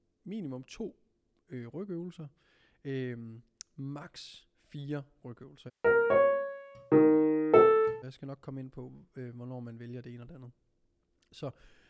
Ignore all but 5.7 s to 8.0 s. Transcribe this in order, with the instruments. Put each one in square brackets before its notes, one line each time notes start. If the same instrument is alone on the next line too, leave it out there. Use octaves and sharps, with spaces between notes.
[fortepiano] A#4
C#5
D#3
A4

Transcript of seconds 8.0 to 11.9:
Jeg skal nok komme ind på, øh, hvornår man vælger det ene og det andet. Så